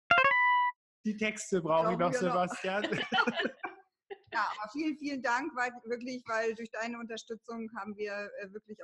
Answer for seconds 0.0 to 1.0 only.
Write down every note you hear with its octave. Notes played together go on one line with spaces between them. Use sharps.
F5
C5
C#5
B5